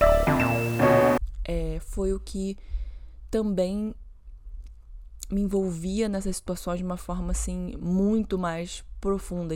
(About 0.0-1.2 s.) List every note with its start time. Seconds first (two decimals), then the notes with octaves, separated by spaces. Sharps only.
0.01 D1 D5 E5
0.27 F2 D3
0.40 A#2 E7
0.79 D2 B2 C#5